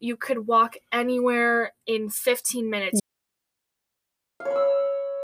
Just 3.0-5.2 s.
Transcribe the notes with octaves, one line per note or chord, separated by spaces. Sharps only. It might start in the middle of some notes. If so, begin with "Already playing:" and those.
F5
C#5
B5
E6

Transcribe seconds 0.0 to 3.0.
You could walk anywhere in 15 minutes.